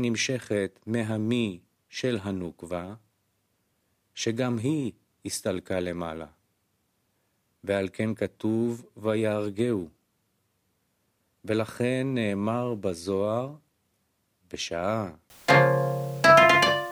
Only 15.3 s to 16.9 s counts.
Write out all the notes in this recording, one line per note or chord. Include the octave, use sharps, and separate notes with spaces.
C#3 F3 A#3 F4
E4
F4
F4
D5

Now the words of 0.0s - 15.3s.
נמשכת מהמי של הנוקבה, שגם היא הסתלקה למעלה. ועל כן כתוב ויהרגהו. ולכן נאמר בזוהר, בשעה